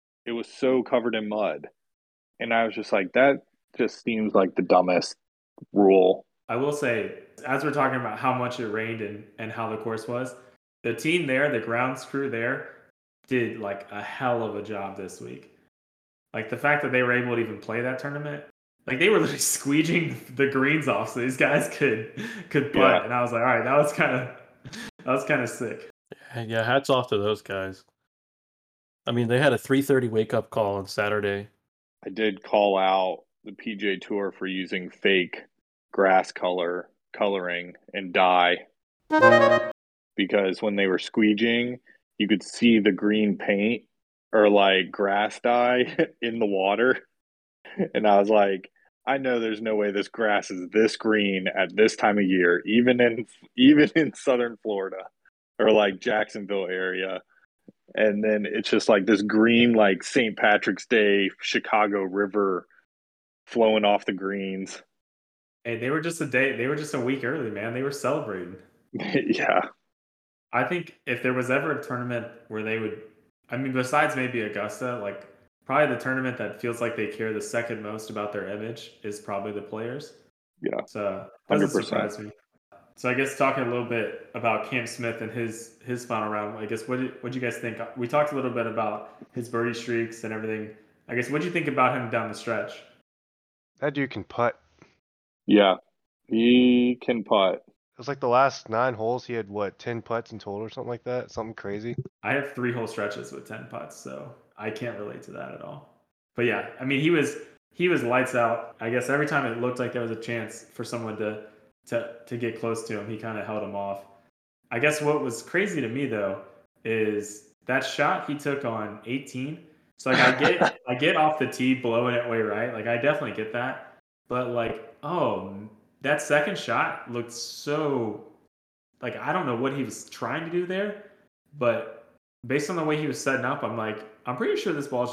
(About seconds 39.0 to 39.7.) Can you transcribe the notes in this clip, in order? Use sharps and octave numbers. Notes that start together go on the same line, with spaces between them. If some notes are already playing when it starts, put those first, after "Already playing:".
D#4
A#2 C5
D#5
C#5
D#5